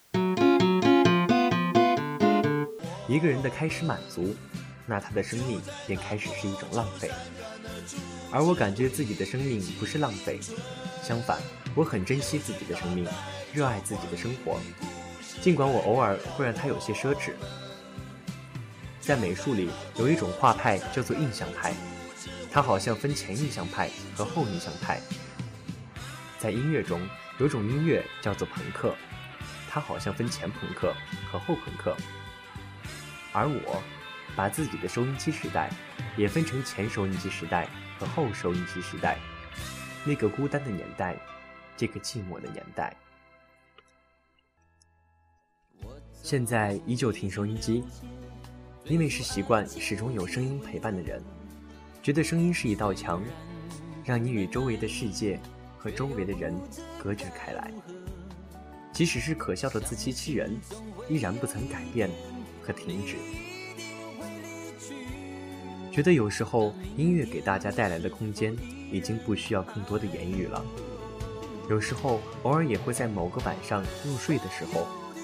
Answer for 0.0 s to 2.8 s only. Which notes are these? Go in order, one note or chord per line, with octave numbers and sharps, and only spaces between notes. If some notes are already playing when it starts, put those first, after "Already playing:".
F#3
C#4 F4
F#3
C#4 F4
F3
B3 F4
F3
B3 F4
D3
G#3 D4 F4
D3